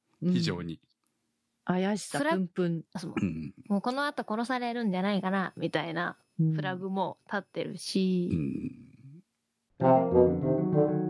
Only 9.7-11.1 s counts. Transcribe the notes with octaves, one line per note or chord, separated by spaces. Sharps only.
C3 F3
A#3
F2 B2
D3
C3 D#3
F#3
D3 D#3
F#3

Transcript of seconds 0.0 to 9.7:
非常に。に。怪しさプンプン。そううん。もうこの後殺されるんじゃないかな、みたいなうんフラグも立ってるうし、ん。